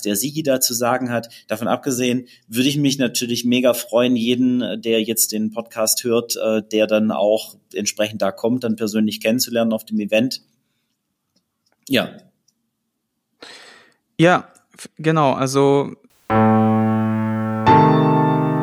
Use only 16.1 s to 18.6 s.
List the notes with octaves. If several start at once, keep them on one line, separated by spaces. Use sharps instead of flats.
A2 A3
C3 D#3 A3 A5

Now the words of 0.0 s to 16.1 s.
der Sigi da zu sagen hat. Davon abgesehen würde ich mich natürlich mega freuen, jeden, der jetzt den Podcast hört, äh, der dann auch entsprechend da kommt, dann persönlich kennenzulernen auf dem Event. Ja. Ja, genau. Also